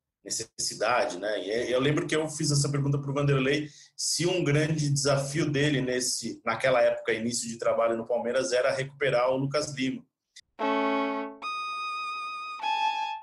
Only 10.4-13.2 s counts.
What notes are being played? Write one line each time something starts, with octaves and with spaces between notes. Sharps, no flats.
A3 C#4
D#6
G#5 A5